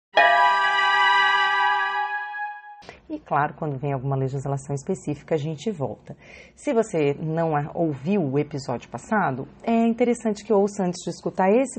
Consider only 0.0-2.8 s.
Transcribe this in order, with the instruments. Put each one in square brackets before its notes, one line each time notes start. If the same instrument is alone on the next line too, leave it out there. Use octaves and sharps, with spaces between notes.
[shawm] G4 [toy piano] E5 F5 [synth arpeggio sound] G#5 [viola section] B5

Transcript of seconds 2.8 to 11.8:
E claro, quando vem alguma legislação específica, a gente volta. Se você não ouviu o episódio passado, é interessante que ouça antes de escutar esse,